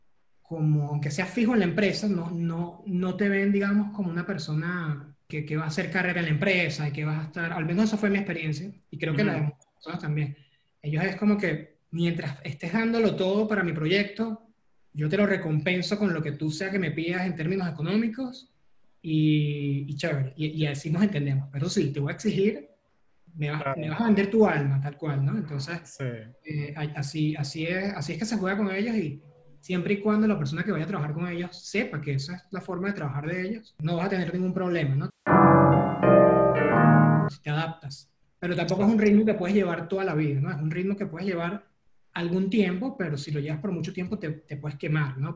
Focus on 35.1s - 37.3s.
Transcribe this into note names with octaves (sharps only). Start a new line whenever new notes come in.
F#2 C#3 E3 F3 G3 D4
F5
C2 F3 D5 D#5
D4 D#4 A4 A#4
A#2 D#3 G#3